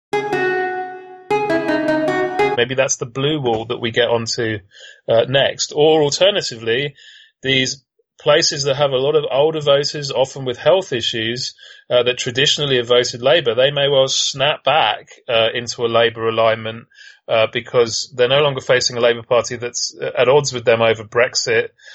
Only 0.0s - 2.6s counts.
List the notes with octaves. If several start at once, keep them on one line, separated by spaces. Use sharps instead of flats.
G#4
F#4
G#4
E4
D#4
D#4
F#4
G#4